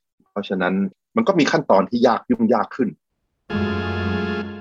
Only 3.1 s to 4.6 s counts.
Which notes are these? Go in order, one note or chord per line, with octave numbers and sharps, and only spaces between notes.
F#2 G#3 A3 F4 G#4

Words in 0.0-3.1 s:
เพราะฉะนั้นมันก็มีขั้นตอนที่ยากยุ่งยากขึ้น